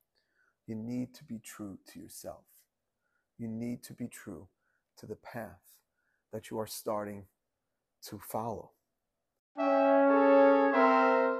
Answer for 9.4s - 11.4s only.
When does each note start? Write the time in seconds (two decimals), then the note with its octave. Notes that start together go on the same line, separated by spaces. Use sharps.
9.58 C#4 E5 G5
10.08 G#4 A4 C#5
10.73 C4 A#4 C5 E5